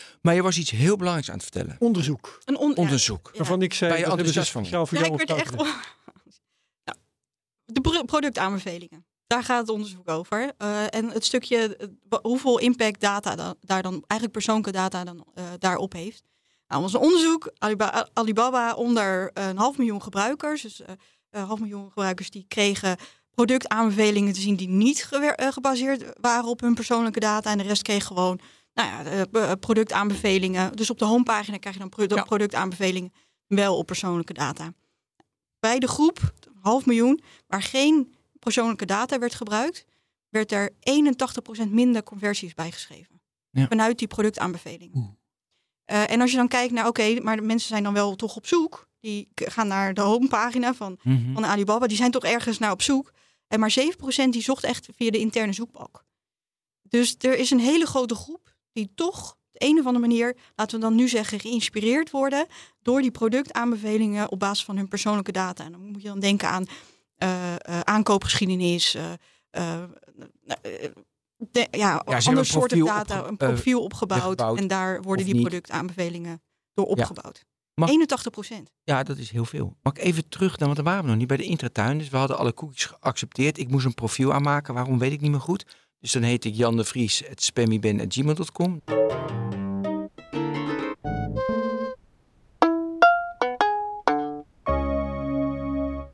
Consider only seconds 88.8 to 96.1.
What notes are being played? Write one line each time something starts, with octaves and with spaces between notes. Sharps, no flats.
D#3 A4 C#5
F2 C3 D#3
G2 A#2
G2
D#4
E5
D3 A#3 D4 E4
D4 C#5 B5 C6
C#4 D#4 A4 B4
G#3 A4 C5
A1 G#2 D3 F#5
C5
A3 A#3
E4
F5
B3
G#4
D3
C#2 C#4 D#5 C#6